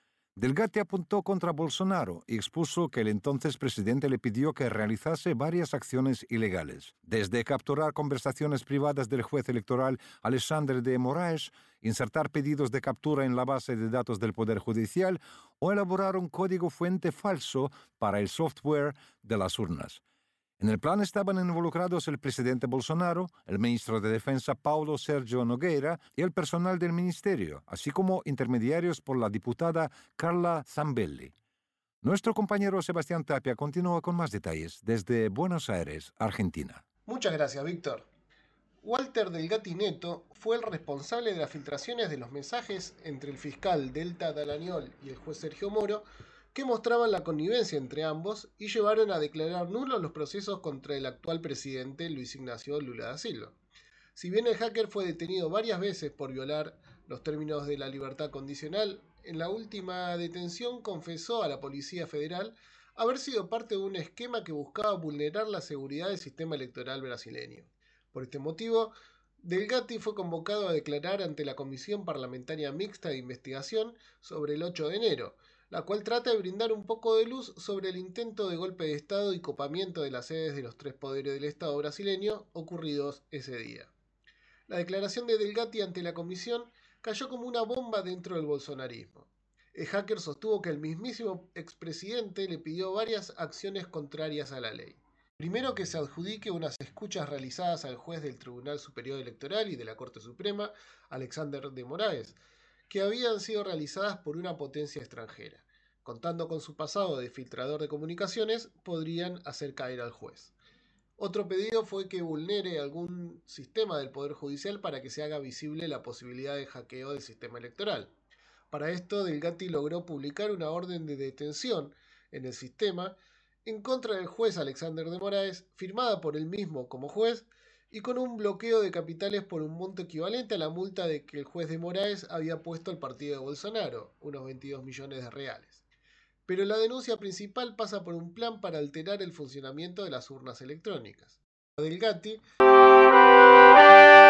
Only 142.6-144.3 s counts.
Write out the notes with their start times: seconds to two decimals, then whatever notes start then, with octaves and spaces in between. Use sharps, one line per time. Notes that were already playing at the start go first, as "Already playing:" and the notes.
Already playing: A3 C4 G4
143.08 C4 G4 B4 F#5
143.72 D4 G4 D5 G5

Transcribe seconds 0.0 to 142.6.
Delgatti apuntó contra Bolsonaro y expuso que el entonces presidente le pidió que realizase varias acciones ilegales, desde capturar conversaciones privadas del juez electoral Alexandre de Moraes, insertar pedidos de captura en la base de datos del Poder Judicial o elaborar un código fuente falso para el software de las urnas. En el plan estaban involucrados el presidente Bolsonaro, el ministro de Defensa Paulo Sergio Nogueira y el personal del ministerio, así como intermediarios por la diputada Carla Zambelli. Nuestro compañero Sebastián Tapia continúa con más detalles desde Buenos Aires, Argentina. Muchas gracias, Víctor. Walter Delgatti Neto fue el responsable de las filtraciones de los mensajes entre el fiscal Delta Dalañol y el juez Sergio Moro que mostraban la connivencia entre ambos y llevaron a declarar nulos los procesos contra el actual presidente Luis Ignacio Lula da Silva. Si bien el hacker fue detenido varias veces por violar los términos de la libertad condicional, en la última detención confesó a la Policía Federal haber sido parte de un esquema que buscaba vulnerar la seguridad del sistema electoral brasileño. Por este motivo, Delgatti fue convocado a declarar ante la Comisión Parlamentaria Mixta de Investigación sobre el 8 de enero, la cual trata de brindar un poco de luz sobre el intento de golpe de Estado y copamiento de las sedes de los tres poderes del Estado brasileño ocurridos ese día. La declaración de Delgatti ante la comisión cayó como una bomba dentro del bolsonarismo. El hacker sostuvo que el mismísimo expresidente le pidió varias acciones contrarias a la ley. Primero que se adjudique unas escuchas realizadas al juez del Tribunal Superior Electoral y de la Corte Suprema, Alexander de Moraes, que habían sido realizadas por una potencia extranjera. Contando con su pasado de filtrador de comunicaciones, podrían hacer caer al juez. Otro pedido fue que vulnere algún sistema del Poder Judicial para que se haga visible la posibilidad de hackeo del sistema electoral. Para esto, Delgatti logró publicar una orden de detención en el sistema en contra del juez Alexander de Moraes, firmada por él mismo como juez, y con un bloqueo de capitales por un monto equivalente a la multa de que el juez de Moraes había puesto al partido de Bolsonaro, unos 22 millones de reales. Pero la denuncia principal pasa por un plan para alterar el funcionamiento de las urnas electrónicas. Delgatti